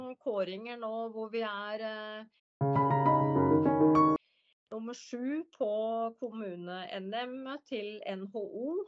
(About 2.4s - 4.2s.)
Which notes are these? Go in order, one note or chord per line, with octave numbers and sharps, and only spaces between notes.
C#3
C#3 B5
C#3 A#5
D#4 B5
C#3
F#2
D#3
C#4
D#3
C#6